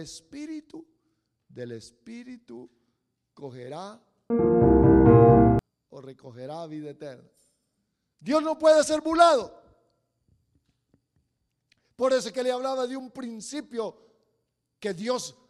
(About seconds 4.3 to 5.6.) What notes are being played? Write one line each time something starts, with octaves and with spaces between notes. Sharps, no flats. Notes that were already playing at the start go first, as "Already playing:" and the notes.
Already playing: A#3
F3
C2
C2
A#2
C2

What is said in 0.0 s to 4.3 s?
espíritu, del espíritu cogerá